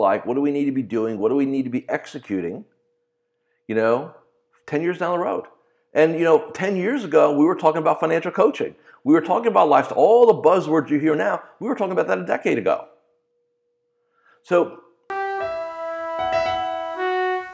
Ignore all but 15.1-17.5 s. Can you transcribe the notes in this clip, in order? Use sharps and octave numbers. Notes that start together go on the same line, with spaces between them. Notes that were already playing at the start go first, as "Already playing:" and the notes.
Already playing: G4
E4 E5
F#5
E5
F#5
F#4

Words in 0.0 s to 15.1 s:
like? What do we need to be doing? What do we need to be executing? You know, ten years down the road. And you know, 10 years ago, we were talking about financial coaching. We were talking about lifestyle. All the buzzwords you hear now, we were talking about that a decade ago. So,